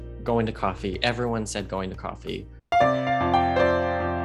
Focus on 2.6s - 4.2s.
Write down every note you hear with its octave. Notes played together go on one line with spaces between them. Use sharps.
F5
C3 D5
F5
F2
G5
C5
F2 D5
F2